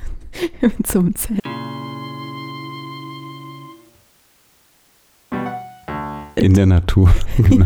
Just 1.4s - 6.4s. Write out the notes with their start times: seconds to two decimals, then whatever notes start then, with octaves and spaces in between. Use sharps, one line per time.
1.45 A#2 C#3 E4 C6
5.32 B2 G3
5.46 F#5
5.88 D2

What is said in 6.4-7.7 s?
In der Natur, genau.